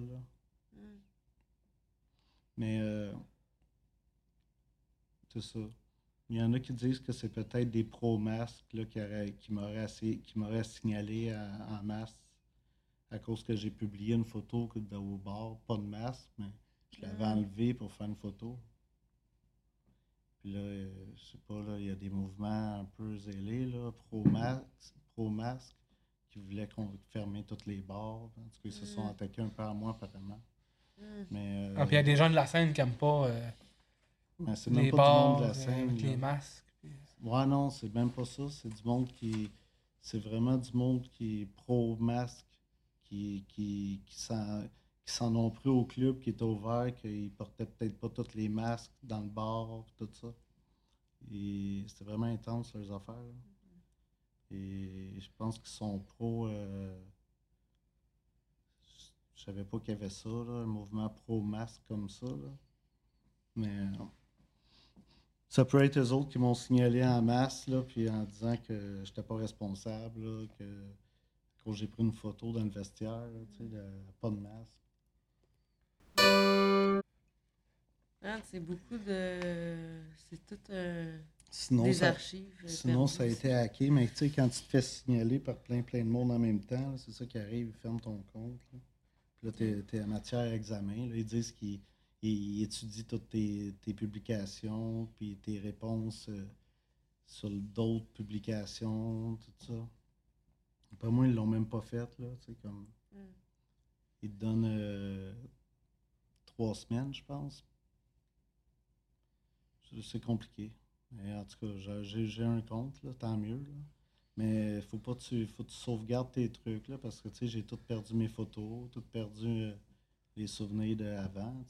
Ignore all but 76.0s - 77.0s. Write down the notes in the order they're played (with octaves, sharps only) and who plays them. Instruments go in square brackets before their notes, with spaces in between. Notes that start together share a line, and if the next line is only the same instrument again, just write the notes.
[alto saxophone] G3 [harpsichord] B4 D5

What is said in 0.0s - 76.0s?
là. Hmm. Mais euh, c'est ça. Il y en a qui disent que c'est peut-être des pro-masques là, qui, auraient- qui m'auraient assez- qui m'auraient signalé à- en masse à cause que j'ai publié une photo que de- au bar, pas de masque, mais je l'avais Mm. enlevé pour faire une photo. Puis là, euh, je sais pas, là, il y a des mouvements un peu zélés, là, pro-masque, pro-masque, qui voulaient qu'on fermer toutes les bars. En tout cas, ils se sont Mm. attaqués un peu à moi, apparemment. Mm. Mais, euh, Ah, puis il y a des gens de la scène qui n'aiment pas euh, mais c'est même les pas du monde bars de la scène. avec là. les masques. puis- Ouais, non, c'est même pas ça. C'est du monde qui. C'est vraiment du monde qui est pro-masque, qui, qui, qui s'en s'en ont pris au club, qui était ouvert, qu'ils portaient peut-être pas tous les masques dans le bar, tout ça. Et c'était vraiment intense, leurs affaires. Et je pense qu'ils sont pro. euh, Je savais pas qu'il y avait ça, un mouvement pro-masque comme ça. Mais. euh, ça peut être eux autres qui m'ont signalé en masse, puis en disant que j'étais pas responsable, que quand j'ai pris une photo dans le vestiaire, tu sais, pas de masque.